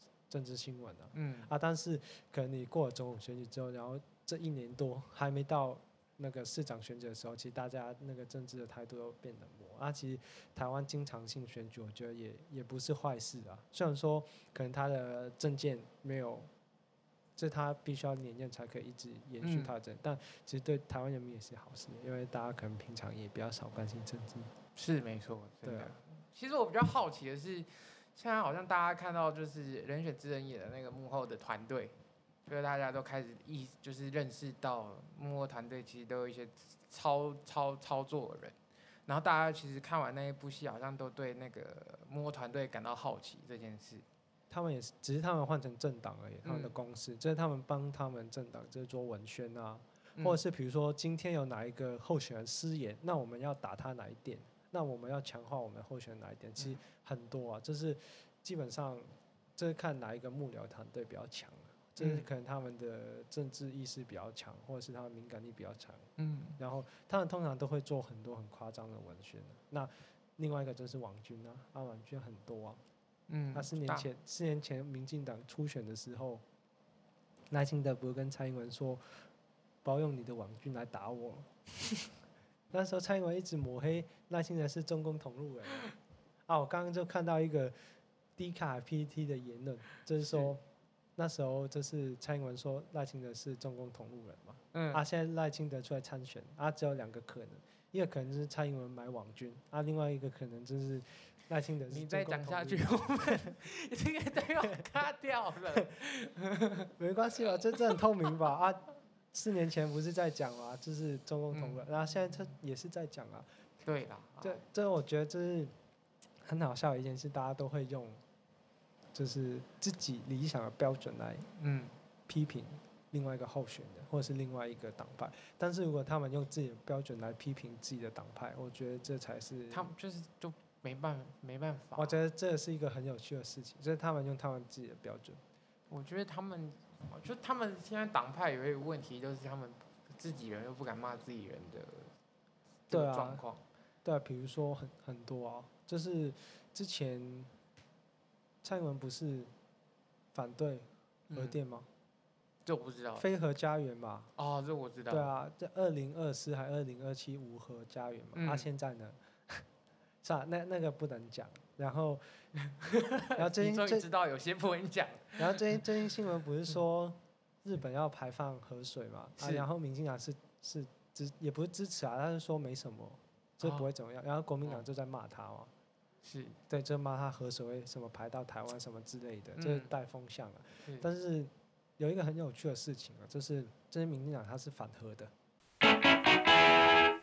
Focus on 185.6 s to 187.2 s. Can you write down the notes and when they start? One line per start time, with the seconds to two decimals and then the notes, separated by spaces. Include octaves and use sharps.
185.83 A3 C#4
186.04 C#4 E4
186.26 D#4 F#4
186.47 E4 G#4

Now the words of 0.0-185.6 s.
政治新闻了。嗯。啊，但是可能你过了总统选举之后，然后这一年多还没到那个市长选举的时候，其实大家那个政治的态度都变冷漠。啊，其实台湾经常性选举，我觉得也也不是坏事啊。虽然说可能他的政见没有。这他必须要年年才可以一直延续他的，嗯、但其实对台湾人民也是好事，因为大家可能平常也比较少关心政治。是没错，对啊。其实我比较好奇的是，现在好像大家看到就是人选之人演的那个幕后的团队，就是大家都开始意就是认识到幕后团队其实都有一些操操操作的人，然后大家其实看完那一部戏，好像都对那个幕后团队感到好奇这件事。他们也是，只是他们换成政党而已。他们的公司，就是他们帮他们政党，就是做文宣啊，或者是比如说今天有哪一个候选人失言，那我们要打他哪一点？那我们要强化我们候选人哪一点？其实很多啊，就是基本上这是看哪一个幕僚团队比较强，就是可能他们的政治意识比较强，或者是他们敏感力比较强。嗯，然后他们通常都会做很多很夸张的文宣。那另外一个就是王军啊，啊王军很多啊。嗯，他四年前，四年前民进党初选的时候，赖清德不是跟蔡英文说，不要用你的网军来打我。那时候蔡英文一直抹黑赖清德是中共同路人。啊，我刚刚就看到一个 低卡 PTT 的言论，就是说是 那时候就是蔡英文说赖清德是中共同路人嘛。嗯。啊，现在赖清德出来参选，啊，只有两个可能，一个可能就是蔡英文买网军，啊，另外一个可能就是。赖清德，你再讲下去，我们这个都要卡掉了。没关系吧，这这很透明吧？啊，四年前不是在讲啊，就是中共同路人，嗯、然后现在他也是在讲啊。对啦，这这我觉得这是很好笑的一件事，大家都会用，就是自己理想的标准来嗯批评另外一个候选人，或者是另外一个党派。但是如果他们用自己的标准来批评自己的党派，我觉得这才是他们就是就没办法没办法。我觉得这是一个很有趣的事情，就是他们用他们自己的标准。我觉得他们，就他们现在党派有一个问题，就是他们自己人又不敢骂自己人的这个状况。对啊，比如说很很多啊，就是之前蔡英文不是反对核电吗？这、嗯、我不知道。飞河家园嘛。哦，这我知道。对啊，这二零二四还二零二七无河家园嘛？嗯、啊，现在呢？是啊，那那个不能讲。然后，然后最近 终于知道有些不能讲。然后最近最近新闻不是说日本要排放河水嘛？啊，然后民进党是是支也不是支持啊，他是说没什么。这不会怎么样，然后国民党就在骂他哦，是对，就骂他河水什么排到台湾什么之类的，就是带风向啊。但是有一个很有趣的事情啊，就是这些民进党他是反核的。